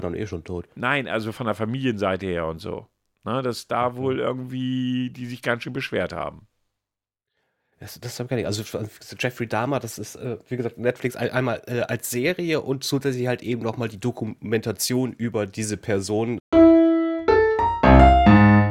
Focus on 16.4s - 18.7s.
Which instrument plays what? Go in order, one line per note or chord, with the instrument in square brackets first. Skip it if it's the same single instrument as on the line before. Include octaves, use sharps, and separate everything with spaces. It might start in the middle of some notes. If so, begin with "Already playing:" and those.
[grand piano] E4
A4
A#5
C2
F5
G#2